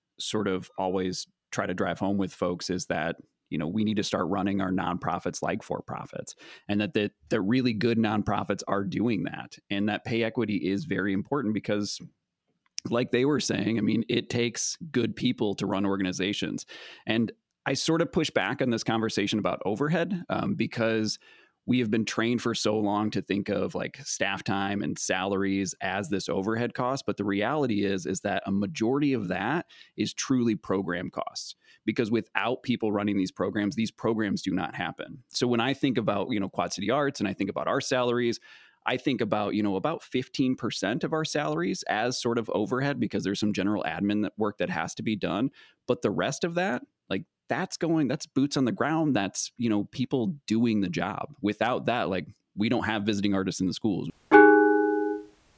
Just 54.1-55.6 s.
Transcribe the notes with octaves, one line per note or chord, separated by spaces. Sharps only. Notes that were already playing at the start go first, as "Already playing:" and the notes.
D#4 G4 G#4 G#5 F#6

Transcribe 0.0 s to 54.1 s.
sort of always try to drive home with folks is that you know we need to start running our nonprofits like for profits and that the, the really good nonprofits are doing that and that pay equity is very important because like they were saying i mean it takes good people to run organizations and i sort of push back on this conversation about overhead um, because we have been trained for so long to think of like staff time and salaries as this overhead cost but the reality is is that a majority of that is truly program costs because without people running these programs these programs do not happen so when i think about you know quad city arts and i think about our salaries I think about, you know, about 15% of our salaries as sort of overhead because there's some general admin work that has to be done. But the rest of that, that's going that's boots on the ground that's you know people doing the job without that like we don't have visiting artists in the schools.